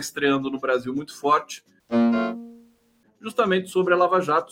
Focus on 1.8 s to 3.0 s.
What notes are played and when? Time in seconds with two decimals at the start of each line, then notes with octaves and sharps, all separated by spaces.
1.92 A#2 A#3
2.12 F#3 A3 C#4 F4